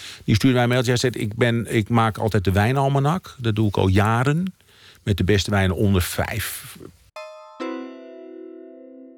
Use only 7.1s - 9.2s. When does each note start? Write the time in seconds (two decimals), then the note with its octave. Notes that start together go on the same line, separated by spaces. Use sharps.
7.16 D#5 A5 C6 D#6 E6
7.60 C4 E4 F#4 B4 C5 E5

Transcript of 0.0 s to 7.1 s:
Die stuurde mij een mailtje. Hij zei, ik, ben, ik maak altijd de wijnalmanak. Dat doe ik al jaren. Met de beste wijnen onder 5